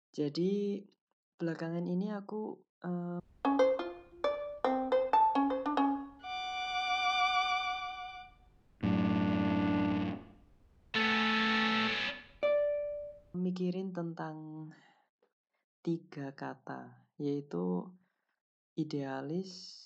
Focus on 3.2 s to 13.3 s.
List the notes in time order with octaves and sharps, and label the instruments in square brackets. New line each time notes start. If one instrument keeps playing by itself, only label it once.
[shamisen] C#4
C5
F4
D5
C4
C5
A5
C#4
C5
D4
C#4
[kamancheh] F#5 D6
[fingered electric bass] F#2 A2 [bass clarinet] D4
[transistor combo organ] A3 A4 [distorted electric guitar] B3 C#4
[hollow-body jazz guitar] D5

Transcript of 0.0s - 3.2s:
Jadi belakangan ini aku uh,